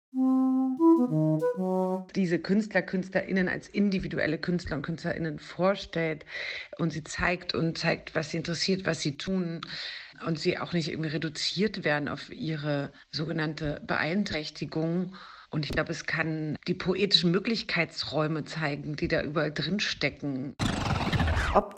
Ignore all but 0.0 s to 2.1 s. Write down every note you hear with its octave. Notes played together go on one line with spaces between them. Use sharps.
C4
E4
B3
D#3
B4
F#3